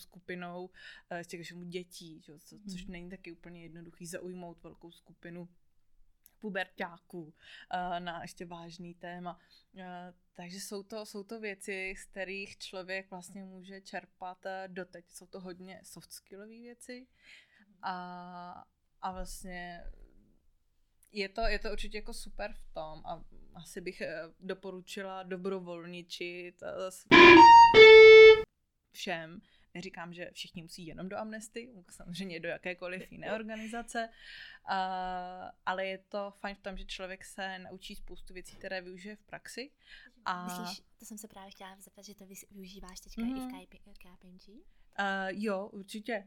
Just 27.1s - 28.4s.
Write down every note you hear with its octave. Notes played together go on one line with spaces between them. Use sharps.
E4 F4
A#5
A4